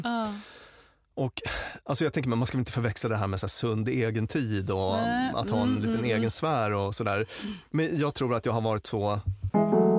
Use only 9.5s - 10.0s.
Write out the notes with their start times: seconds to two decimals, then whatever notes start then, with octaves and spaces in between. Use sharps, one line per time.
9.54 E3 G#3
9.72 F#3 A3